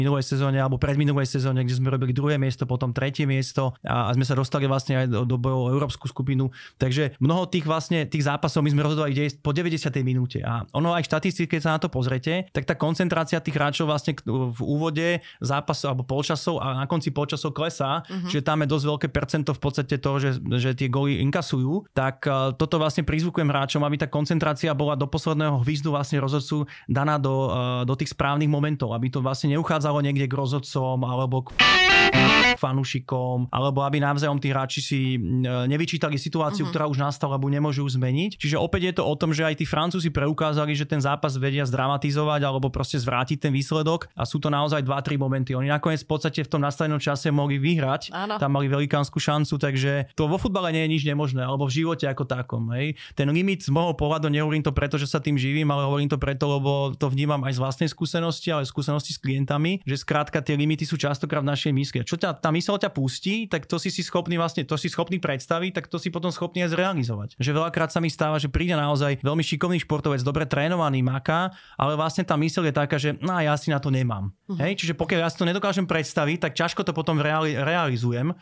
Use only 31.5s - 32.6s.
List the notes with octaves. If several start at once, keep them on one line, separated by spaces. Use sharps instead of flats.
B3 D5
F#4
F4 G4
C3 G3
A3 D4
B4 F#5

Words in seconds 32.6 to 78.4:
fanušikom, alebo aby navzájom tí hráči si uh, nevyčítali situáciu, uh-huh. ktorá už nastala, alebo nemôžu zmeniť. Čiže opäť je to o tom, že aj tí Francúzi preukázali, že ten zápas vedia zdramatizovať alebo proste zvrátiť ten výsledok a sú to naozaj 2-3 momenty. Oni nakoniec v podstate v tom nastavenom čase mohli vyhrať, Áno. tam mali velikánsku šancu, takže to vo futbale nie je nič nemožné, alebo v živote ako takom. Hej. Ten limit z môjho pohľadu, nehovorím to preto, že sa tým živím, ale hovorím to preto, lebo to vnímam aj z vlastnej skúsenosti, ale skúsenosti s klientami, že skrátka tie limity sú častokrát v našej mysle. Čo ťa, tá mysl ťa pustí, tak to si si schopný vlastne, to si schopný predstaviť, tak to si potom schopný aj zrealizovať. Že veľakrát sa mi stáva, že príde naozaj veľmi šikovný športovec, dobre trénovaný, maká, ale vlastne tá myseľ je taká, že no, ja si na to nemám. Uh-huh. Hej? Čiže pokiaľ ja si to nedokážem predstaviť, tak ťažko to potom reali- realizujem.